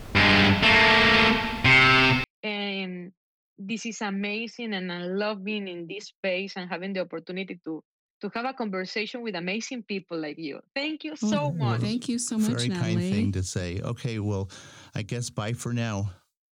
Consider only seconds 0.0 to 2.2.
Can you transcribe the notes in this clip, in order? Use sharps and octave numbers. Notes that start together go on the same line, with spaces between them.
G2 G#3
A3 A#3
C3